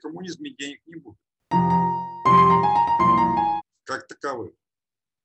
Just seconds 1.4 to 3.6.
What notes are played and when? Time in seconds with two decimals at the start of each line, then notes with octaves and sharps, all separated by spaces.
1.51 F2 C3 F3 A#5
1.70 A#5
2.25 F2 C3 G3 C6
2.37 C6
2.50 A#5
2.63 G#5
2.76 A#5
2.87 A#5
2.99 C2 A#2 F3 C6
3.18 A#5
3.37 G#5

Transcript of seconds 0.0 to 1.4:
коммунизме денег не будет,